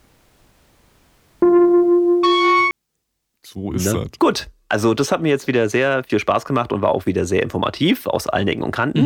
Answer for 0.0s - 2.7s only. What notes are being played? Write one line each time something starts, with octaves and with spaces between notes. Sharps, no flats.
F4
C#6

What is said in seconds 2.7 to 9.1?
So ist ne? das. Gut. Also das hat mir jetzt wieder sehr viel Spaß gemacht und war auch wieder sehr informativ aus allen Ecken und Kanten.